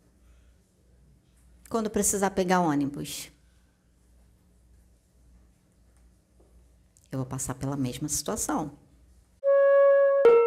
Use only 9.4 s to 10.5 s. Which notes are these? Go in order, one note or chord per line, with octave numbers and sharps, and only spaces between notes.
C#5
A#4